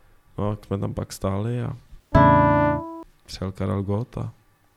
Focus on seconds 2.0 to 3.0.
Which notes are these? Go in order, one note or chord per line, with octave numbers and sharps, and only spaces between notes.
E2 A2 C#3 D4 E4